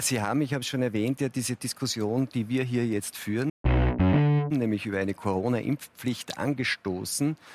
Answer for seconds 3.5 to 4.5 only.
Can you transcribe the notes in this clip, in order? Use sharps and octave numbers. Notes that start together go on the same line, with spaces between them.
B1
F#2
D3